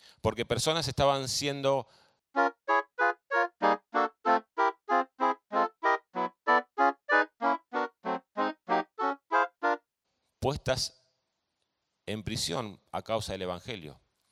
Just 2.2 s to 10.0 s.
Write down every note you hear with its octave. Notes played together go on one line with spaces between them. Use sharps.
C#4 F4 A#4
E4 G#4 C#5
F4 G#4 B4
F4 A#4 C#5
G3 A#3 D#4 G#4
A#3 D4 F#4 A4
A3 C4 F4 A4
E4 G4 A#4
C4 F4 G#4
C4 E4 G#4
G#3 C4 F4 A4
E4 G4 A#4 D#5
F#3 B3 E4
B3 E4 A4 D5
C#4 F4 G#4
D#4 G#4 B4 D5
A#3 C#4 E4
B3 D4 F#4 A#4
F#3 A3 C4
G#3 C4 D#4
F#3 A#3 D#4 G4
C#4 F#4 A4
E4 G#4 C5 F5
D4 F4 A#4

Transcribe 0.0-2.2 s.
porque personas estaban siendo